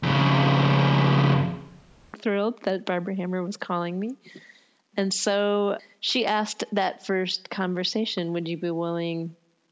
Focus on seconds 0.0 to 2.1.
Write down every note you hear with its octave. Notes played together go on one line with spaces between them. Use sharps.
F2 C#3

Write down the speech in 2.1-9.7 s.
thrilled that Barbara Hammer was calling me. And so she asked that first conversation Would you be willing